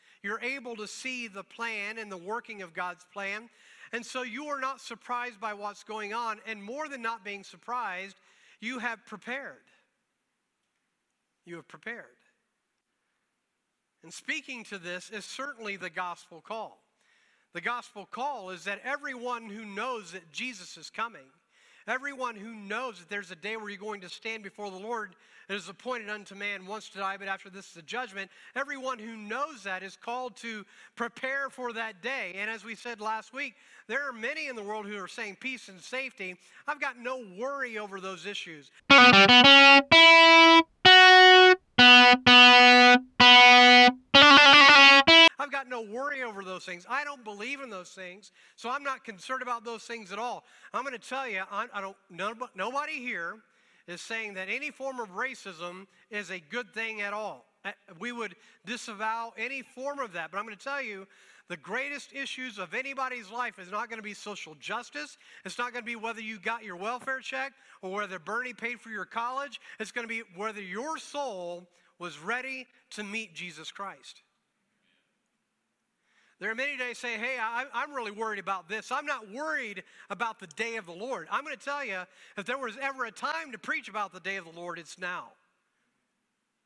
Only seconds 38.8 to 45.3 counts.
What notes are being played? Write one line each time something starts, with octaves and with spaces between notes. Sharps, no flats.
C#4
B3
G3
B3
C#4
E4
F#4
B3
B3
B3
C#4
D4
C#4
D4
C#4
D4
C#4
D4
C#4
E4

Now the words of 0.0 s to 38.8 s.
you're able to see the plan and the working of God's plan. And so you are not surprised by what's going on. And more than not being surprised, you have prepared. You have prepared. And speaking to this is certainly the gospel call. The gospel call is that everyone who knows that Jesus is coming Everyone who knows that there's a day where you're going to stand before the Lord that is appointed unto man once to die, but after this is a judgment. Everyone who knows that is called to prepare for that day. And as we said last week, there are many in the world who are saying peace and safety. I've got no worry over those issues.